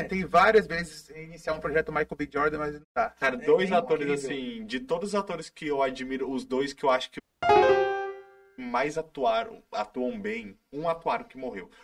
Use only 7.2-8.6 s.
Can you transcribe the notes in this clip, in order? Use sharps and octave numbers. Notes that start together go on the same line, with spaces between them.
F5
G#4
F#4
C5
G4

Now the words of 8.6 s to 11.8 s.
mais atuaram, atuam bem, um atuaram que morreu.